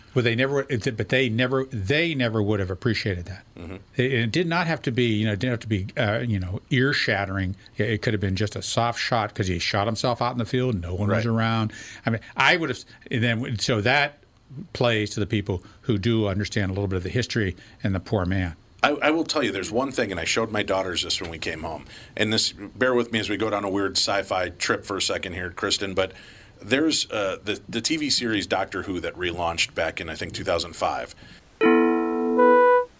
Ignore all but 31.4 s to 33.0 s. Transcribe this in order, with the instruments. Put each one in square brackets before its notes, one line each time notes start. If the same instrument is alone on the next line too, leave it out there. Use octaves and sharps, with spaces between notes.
[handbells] B3 E4 A4
[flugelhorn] B4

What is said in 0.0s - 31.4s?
Well, they never, but they never, they never would have appreciated that. Mm-hmm. It, it did not have to be, you know, it didn't have to be, uh, you know, ear shattering. It, could have been just a soft shot because he shot himself out in the field. No one was around. I mean, I would have, and then so that plays to the people who do understand a little bit of the history and the poor man. I, I will tell you, there's one thing, and I showed my daughters this when we came home. And this, bear with me as we go down a weird sci-fi trip for a second here, Kristen. But there's uh, the the TV series Doctor Who that relaunched back in I think 2005.